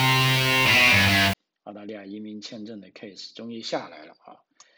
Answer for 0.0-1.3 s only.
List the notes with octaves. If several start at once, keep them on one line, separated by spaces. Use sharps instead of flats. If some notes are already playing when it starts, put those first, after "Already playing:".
Already playing: C3
A2
B2
G2
G2